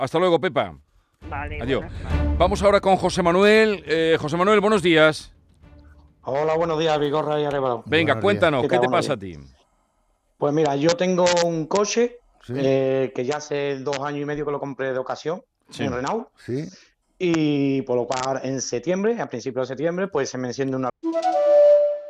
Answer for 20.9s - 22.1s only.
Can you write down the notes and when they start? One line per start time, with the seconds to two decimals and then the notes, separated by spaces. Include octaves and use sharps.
21.04 E4
21.13 E5
21.23 F#5
21.33 D5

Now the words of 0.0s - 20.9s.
Hasta luego, Pepa. Vale, Adiós. buenas. Vamos ahora con José Manuel. Eh, José Manuel, buenos días. Hola, buenos días, Vigorra y Arevalo. Venga, Buenos días. cuéntanos, ¿Qué ¿qué tal? te pasa a ti? Pues mira, yo tengo un coche Sí. eh, que ya hace dos años y medio que lo compré de ocasión, Sí. un Renault, Sí, y por lo cual en septiembre, a principios de septiembre, pues se me enciende una